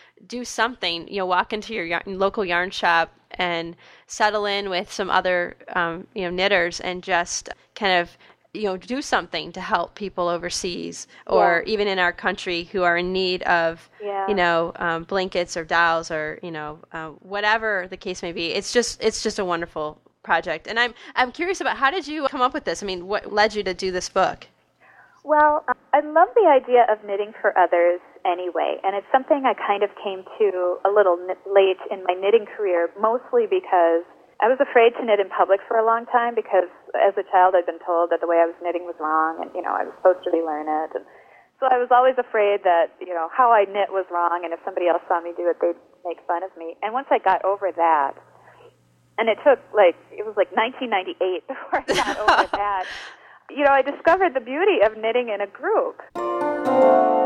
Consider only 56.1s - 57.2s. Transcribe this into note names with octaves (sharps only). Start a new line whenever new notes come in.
F4 A#4 D5
D4
B3 C4 F5 F#5
A3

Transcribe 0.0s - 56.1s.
do something, you know, walk into your yarn, local yarn shop and settle in with some other, um, you know, knitters and just kind of, you know, do something to help people overseas or Yeah. even in our country who are in need of, Yeah. you know, um, blankets or dolls or you know, uh, whatever the case may be. It's just, it's just a wonderful project. And I'm, I'm curious about how did you come up with this? I mean, what led you to do this book? Well, I love the idea of knitting for others anyway, and it's something I kind of came to a little late in my knitting career, mostly because I was afraid to knit in public for a long time because as a child I'd been told that the way I was knitting was wrong and, you know, I was supposed to relearn it. And so I was always afraid that, you know, how I knit was wrong and if somebody else saw me do it, they'd make fun of me. And once I got over that, and it took like, it was like 1998 before I got over that you know, I discovered the beauty of knitting in a group.